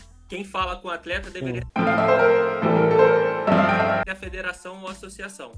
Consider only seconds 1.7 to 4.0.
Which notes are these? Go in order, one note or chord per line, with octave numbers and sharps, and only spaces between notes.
A2 F3 G5
F5
E5
C5
A#4
A2 E3 G3 A4
A#4
A4
C5
A#4
G2 F3 E5
F5
G5
E5